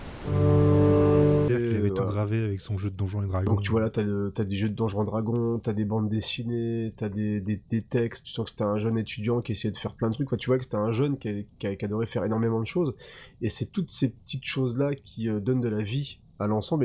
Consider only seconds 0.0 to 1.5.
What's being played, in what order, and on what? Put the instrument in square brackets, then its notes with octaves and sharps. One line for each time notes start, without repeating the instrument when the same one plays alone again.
[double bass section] G2 D3 F#3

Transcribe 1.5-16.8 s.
Pierre qu'il avait voilà. tout gravé avec son jeu de Donjons et Dragons. Donc tu vois là, t'as as des jeux de Donjons et Dragons, t'as des bandes dessinées, t'as des, des, des textes. Tu sens que c'était un jeune étudiant qui essayait de faire plein de trucs. Enfin, tu vois que c'était un jeune qui, qui, qui adorait faire énormément de choses. Et c'est toutes ces petites choses là qui euh, donnent de la vie à l'ensemble